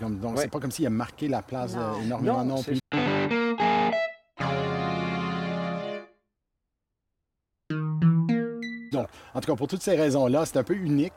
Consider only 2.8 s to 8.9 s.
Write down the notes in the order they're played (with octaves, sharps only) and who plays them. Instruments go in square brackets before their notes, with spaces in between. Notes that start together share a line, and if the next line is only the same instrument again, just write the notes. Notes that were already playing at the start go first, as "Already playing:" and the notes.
[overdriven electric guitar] D3 B3
D3 G3
A#3
A#3 G#4
E5
[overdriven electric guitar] F2 [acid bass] C#3 [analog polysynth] G#3 D5 [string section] F4 F#4
[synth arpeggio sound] D#3
E3
A#3
B6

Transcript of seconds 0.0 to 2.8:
Comme, donc, c'est pas comme s'il a marqué la place Non. euh, énormément Non, plus.